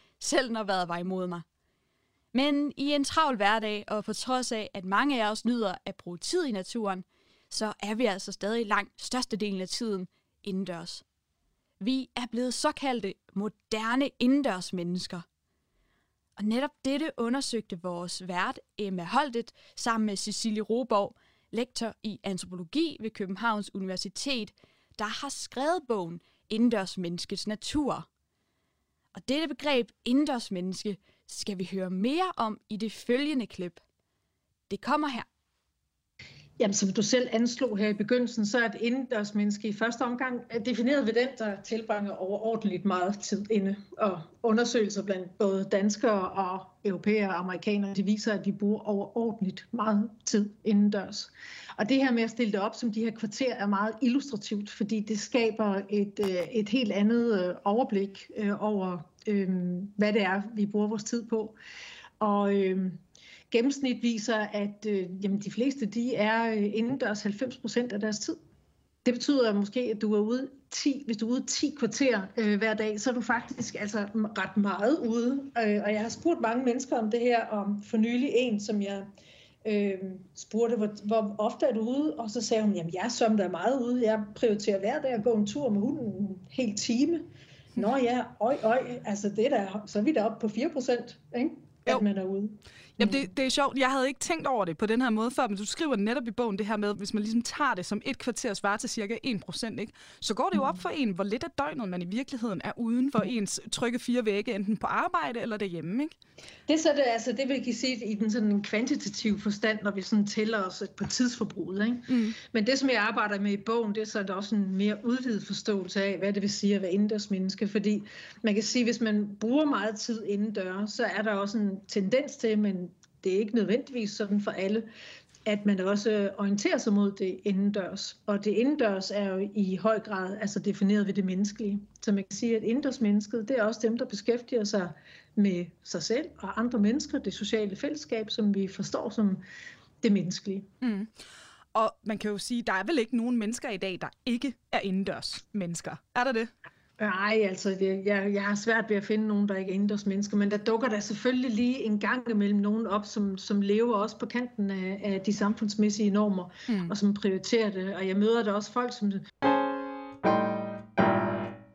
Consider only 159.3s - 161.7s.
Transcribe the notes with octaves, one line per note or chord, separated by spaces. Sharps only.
C#4 G#4 C5 A5
A2 G3 D#4 G5 C6
G#1 A#2 G3 E4 G5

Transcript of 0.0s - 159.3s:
selv når vejret var imod mig. Men i en travl hverdag, og på trods af, at mange af os nyder at bruge tid i naturen, så er vi altså stadig langt størstedelen af tiden indendørs. Vi er blevet såkaldte moderne indendørs mennesker. Og netop dette undersøgte vores vært Emma Holdet sammen med Cecilie Roborg, lektor i antropologi ved Københavns Universitet, der har skrevet bogen Indendørs Menneskets Natur. Og dette begreb indendørsmenneske skal vi høre mere om i det følgende klip. Det kommer her. Jamen, som du selv anslog her i begyndelsen, så er et indendørsmenneske i første omgang øh, defineret ved den, der tilbringer overordentligt meget tid inde. Og undersøgelser blandt både danskere og europæere og amerikanere, de viser, at de bruger overordentligt meget tid indendørs. Og det her med at stille det op som de her kvarter er meget illustrativt, fordi det skaber et, øh, et helt andet øh, overblik over, hvad det er, vi bruger vores tid på. Og gennemsnit viser, at øh, jamen, de fleste de er øh, indendørs 90 procent af deres tid. Det betyder måske, at du er ude 10, hvis du er ude 10 kvarter øh, hver dag, så er du faktisk altså ret meget ude. Øh, og jeg har spurgt mange mennesker om det her, om for nylig en, som jeg øh, spurgte, hvor, hvor ofte er du ude? Og så sagde hun, jamen jeg er som der er meget ude. Jeg prioriterer hver dag at gå en tur med hunden en hel time. Nå ja, øj, øj, altså det der, så er vi oppe på 4 procent, ikke? at man er ude. Jamen, det, det er sjovt. Jeg havde ikke tænkt over det på den her måde før, men du skriver netop i bogen det her med, hvis man ligesom tager det som et kvarter svarer til cirka 1%, ikke? så går det jo op for en, hvor lidt af døgnet man i virkeligheden er uden for ens trygge fire vægge, enten på arbejde eller derhjemme. Ikke? Det så det, altså, det vil jeg sige i den sådan kvantitative forstand, når vi sådan tæller os på tidsforbruget. Ikke? Mm. Men det, som jeg arbejder med i bogen, det er så også en mere udvidet forståelse af, hvad det vil sige at være indendørs menneske. Fordi man kan sige, hvis man bruger meget tid indendørs, så er der også en tendens til, men det er ikke nødvendigvis sådan for alle, at man også orienterer sig mod det indendørs. Og det indendørs er jo i høj grad altså defineret ved det menneskelige. Så man kan sige, at indendørsmennesket, det er også dem, der beskæftiger sig med sig selv og andre mennesker, det sociale fællesskab, som vi forstår som det menneskelige. Mm. Og man kan jo sige, der er vel ikke nogen mennesker i dag, der ikke er indendørs mennesker. Er der det? Nej, altså det, jeg, jeg har svært ved at finde nogen, der ikke er indendørs mennesker, men der dukker der selvfølgelig lige en gang imellem nogen op, som, som lever også på kanten af, af de samfundsmæssige normer, mm. og som prioriterer det. Og jeg møder der også folk, som,